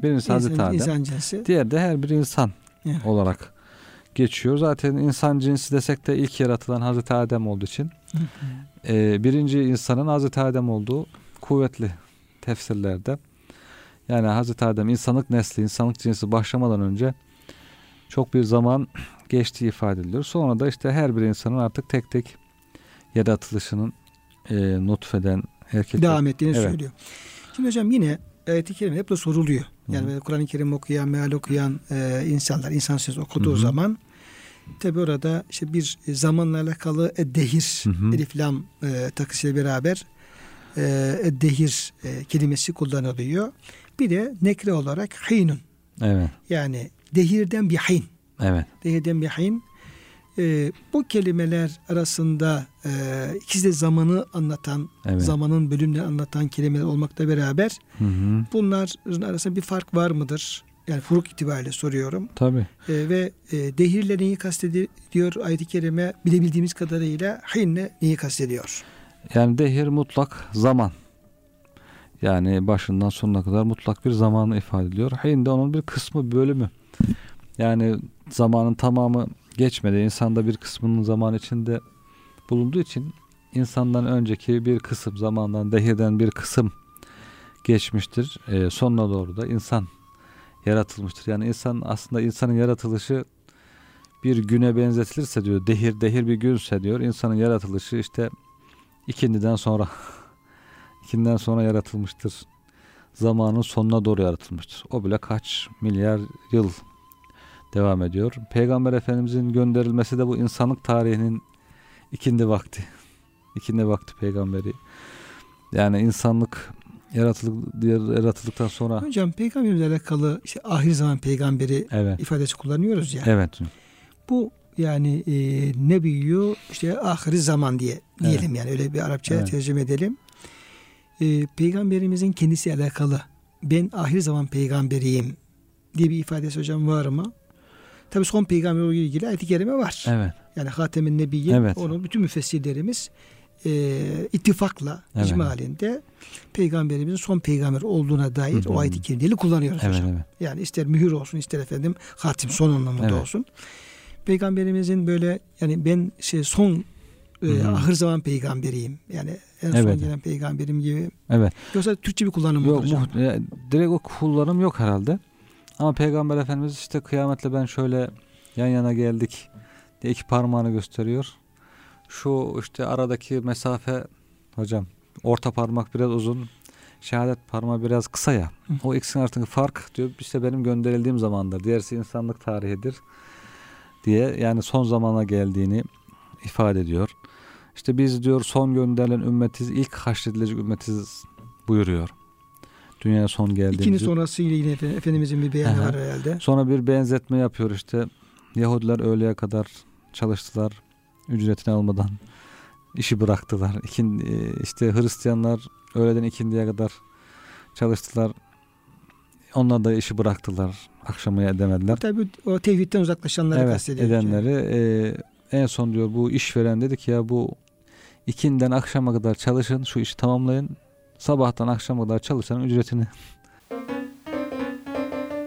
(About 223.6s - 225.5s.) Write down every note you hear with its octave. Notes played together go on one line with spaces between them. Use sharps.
A#3 C4
B3 C#4
D#4
C4 D4
C4
B3 C#4
C#4
C4 D4
C4 D4
D4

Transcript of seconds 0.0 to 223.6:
Birincisi Hazreti insan, Adem. İnsan cinsi. Diğer de her bir insan Evet. olarak geçiyor. Zaten insan cinsi desek de ilk yaratılan Hazreti Adem olduğu için e, birinci insanın Hazreti Adem olduğu kuvvetli tefsirlerde. Yani Hazreti Adem insanlık nesli, insanlık cinsi başlamadan önce çok bir zaman geçtiği ifade ediliyor. Sonra da işte her bir insanın artık tek tek yaratılışının e, nutfeden erkek Devam ettiğini Evet. söylüyor. Şimdi hocam yine ayet-i kerime hep de soruluyor. Yani Kur'an-ı Kerim okuyan, meal okuyan e, insanlar, insan sözü okuduğu Hı hı. zaman tabi orada işte bir zamanla alakalı dehir, Hı hı. elif lam e, takısıyla beraber e, dehir e, kelimesi kullanılıyor. Bir de nekre olarak hinun. Evet. Yani dehirden bir hin. Evet. Dehirden bir hin. E, bu kelimeler arasında e, ikisi de zamanı anlatan, Evet. zamanın bölümlerini anlatan kelimeler olmakla beraber Hı hı. bunların arasında bir fark var mıdır? Yani furuk itibariyle soruyorum. Tabii. E, ve e, dehirle neyi kastediyor ayet-i kerime bilebildiğimiz kadarıyla hinle neyi kastediyor? Yani dehir mutlak zaman. Yani başından sonuna kadar mutlak bir zamanı ifade ediyor. Hin de onun bir kısmı, bölümü. Yani zamanın tamamı geçmedi. İnsanda bir kısmının zaman içinde bulunduğu için insandan önceki bir kısım zamandan dehirden bir kısım geçmiştir. Ee, sonuna doğru da insan yaratılmıştır. Yani insan aslında insanın yaratılışı bir güne benzetilirse diyor dehir dehir bir günse diyor insanın yaratılışı işte ikindiden sonra ikinden sonra yaratılmıştır. Zamanın sonuna doğru yaratılmıştır. O bile kaç milyar yıl devam ediyor. Peygamber Efendimizin gönderilmesi de bu insanlık tarihinin ikindi vakti. İkindi vakti peygamberi. Yani insanlık yaratılık yaratıldıktan sonra Hocam peygamberimizle alakalı işte ahir zaman peygamberi evet. ifadesi kullanıyoruz ya. Evet. Bu yani e, ne büyüyor işte ahiri zaman diye diyelim yani öyle bir Arapçaya Evet. tercüme edelim. E, peygamberimizin kendisiyle alakalı ben ahir zaman peygamberiyim diye bir ifadesi hocam var mı? Tabi son peygamberle ilgili ayet-i kerime var. Evet. Yani Hatem-i Nebiyyin Evet. onu bütün müfessirlerimiz e, ittifakla Evet. icma halinde peygamberimizin son peygamber olduğuna dair Hı o ayet-i kerimeleri kullanıyoruz Evet, hocam. evet. Yani ister mühür olsun ister efendim hatim son anlamında Evet. olsun. Peygamberimizin böyle yani ben şey son e, Hı hı. ahir zaman peygamberiyim. Yani en son Evet. gelen peygamberim gibi. Evet. Yoksa Türkçe bir kullanım mı Yok hocam? muht- ya, direkt o kullanım yok herhalde. Ama Peygamber Efendimiz işte kıyametle ben şöyle yan yana geldik diye iki parmağını gösteriyor. Şu işte aradaki mesafe hocam orta parmak biraz uzun şehadet parmağı biraz kısa ya. O ikisinin arasındaki fark diyor işte benim gönderildiğim zamandır. Diğerisi insanlık tarihidir diye yani son zamana geldiğini ifade ediyor. İşte biz diyor son gönderilen ümmetiz, ilk haşredilecek ümmetiz buyuruyor. Dünyaya son İkinin geldiğimizi. sonrası ile yine Efendimiz- Efendimizin bir beyanı Aha. var herhalde. Sonra bir benzetme yapıyor işte. Yahudiler öğleye kadar çalıştılar. Ücretini almadan işi bıraktılar. İkin, e, işte Hristiyanlar öğleden ikindiye kadar çalıştılar. Onlar da işi bıraktılar. Akşamı edemediler. Tabi o tevhidden uzaklaşanları evet kastediyor. edenleri e, en son diyor bu işveren dedi ki ya bu ikinden akşama kadar çalışın şu işi tamamlayın sabahtan akşama kadar çalışanın ücretini